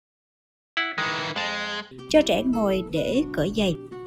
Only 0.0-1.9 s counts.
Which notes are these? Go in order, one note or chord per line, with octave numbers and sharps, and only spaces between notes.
E4 F#5
D#3 E3 G#3
F2 G#3 A5